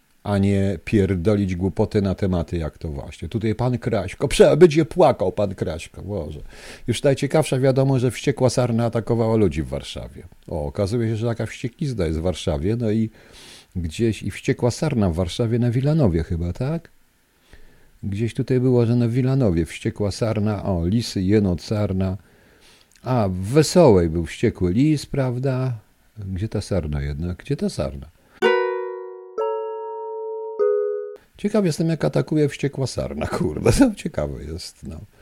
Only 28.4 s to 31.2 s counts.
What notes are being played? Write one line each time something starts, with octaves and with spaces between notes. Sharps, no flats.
F#4 A#4 B4
A4 C#5 A#5
G#4 B4